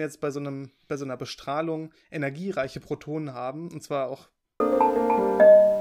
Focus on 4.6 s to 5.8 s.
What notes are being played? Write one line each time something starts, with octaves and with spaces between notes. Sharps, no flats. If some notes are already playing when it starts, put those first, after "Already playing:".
Already playing: A#3 C4 D4 A4
C4
A5
A#3
A5
G3
G3 D#5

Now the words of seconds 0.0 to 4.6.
man jetzt bei so einem bei so einer Bestrahlung energiereiche Protonen haben und zwar auch